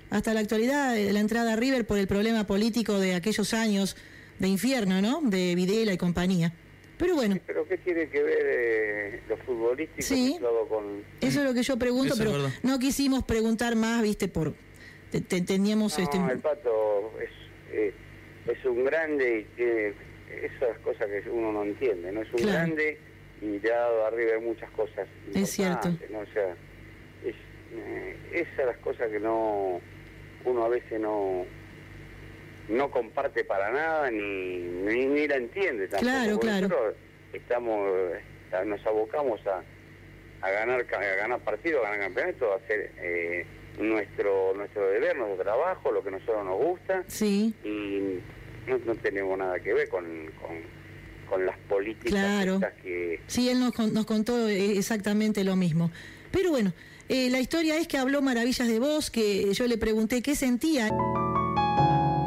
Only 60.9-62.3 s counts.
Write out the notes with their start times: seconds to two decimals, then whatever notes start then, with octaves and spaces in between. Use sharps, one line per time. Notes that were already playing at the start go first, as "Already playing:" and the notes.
Already playing: E1 E2 B2 F#3 A3 C#5 E5 A5
60.99 B5
61.15 D6
61.35 C#6
61.57 G#5
61.77 D2 C#3 E3 G#5